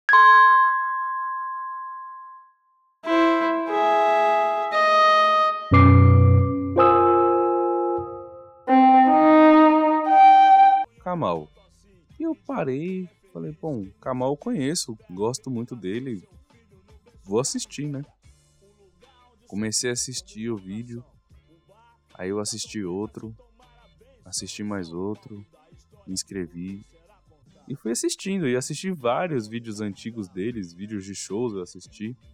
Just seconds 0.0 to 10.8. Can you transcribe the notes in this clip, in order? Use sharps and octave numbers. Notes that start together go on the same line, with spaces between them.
C6 G#6
E4 C5
G#4 E5
D#5
F#2 B2 C#4 B4 D6 C7
F4 A#4 C5 G#5 D#6 E6
C4
D#4
G5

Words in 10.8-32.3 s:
Kamal. E eu parei, falei, bom, Kamal eu conheço, gosto muito dele, vou assistir, né? Comecei a assistir o vídeo, aí eu assisti outro, assisti mais outro, me inscrevi e fui assistindo e assisti vários vídeos antigos deles, vídeos de shows eu assisti.